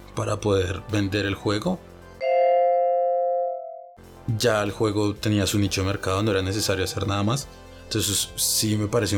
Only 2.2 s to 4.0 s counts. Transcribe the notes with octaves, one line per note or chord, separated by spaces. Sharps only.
C5 E5 F5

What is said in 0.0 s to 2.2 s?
para poder vender el juego.